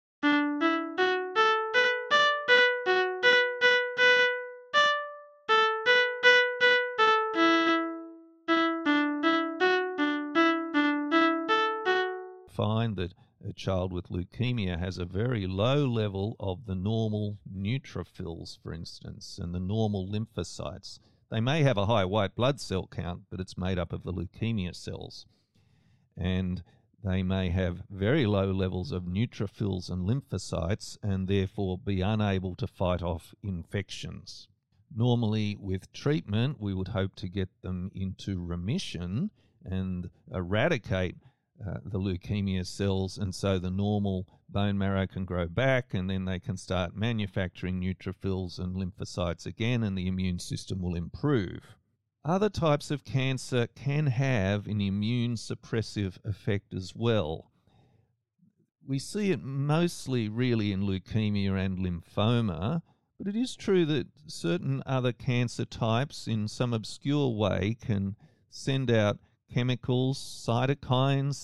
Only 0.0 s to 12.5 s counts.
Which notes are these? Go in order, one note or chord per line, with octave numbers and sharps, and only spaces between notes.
D4
E4
F#4
A4
B4
D5
B4
F#4
B4
B4
B4
D5
A4
B4
B4
B4
A4
E4
E4
D4
E4
F#4
D4
E4
D4
E4
A4
F#4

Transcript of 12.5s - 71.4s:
find that a child with leukemia has a very low level of the normal neutrophils, for instance, and the normal lymphocytes. They may have a high white blood cell count, but it's made up of the leukemia cells. And they may have very low levels of neutrophils and lymphocytes and therefore be unable to fight off infections. Normally, with treatment, we would hope to get them into remission and eradicate uh, the leukemia cells, and so the normal bone marrow can grow back, and then they can start manufacturing neutrophils and lymphocytes again, and the immune system will improve. Other types of cancer can have an immune suppressive effect as well. We see it mostly really in leukemia and lymphoma, but it is true that certain other cancer types, in some obscure way, can send out chemicals, cytokines,